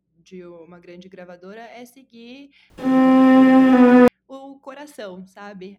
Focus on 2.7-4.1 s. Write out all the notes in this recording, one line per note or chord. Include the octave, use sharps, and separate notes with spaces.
C4
B3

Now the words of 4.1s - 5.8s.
o coração, sabe?